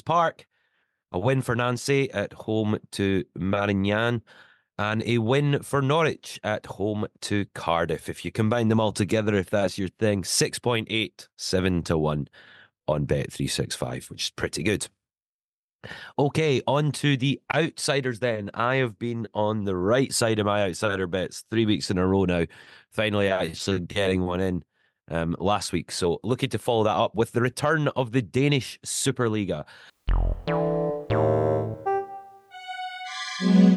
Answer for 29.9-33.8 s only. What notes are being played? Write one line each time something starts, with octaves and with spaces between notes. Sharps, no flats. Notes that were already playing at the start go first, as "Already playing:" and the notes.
F1
D3 E3
D#2 A2
G4
F#5
C6 D6 G#6 A6 B6 C7
F#3 G#3 B3